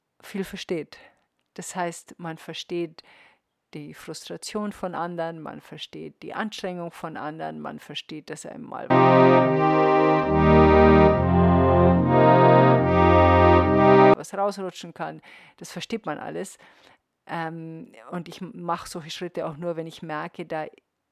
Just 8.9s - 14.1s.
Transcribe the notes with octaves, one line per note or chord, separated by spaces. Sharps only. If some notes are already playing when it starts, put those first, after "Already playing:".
Already playing: C3 F3 C4 D#4 G4
D#3 C4 G4
D#2 D#3 G3 D#4 G4
F2 C3 F3 C4
C3 F3 A#3 D#4
F2 F3 D#4 G4
C3 G3 D#4 G4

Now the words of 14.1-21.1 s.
was rausrutschen kann. Das versteht man alles. Ähm, und ich mache solche Schritte auch nur, wenn ich merke, da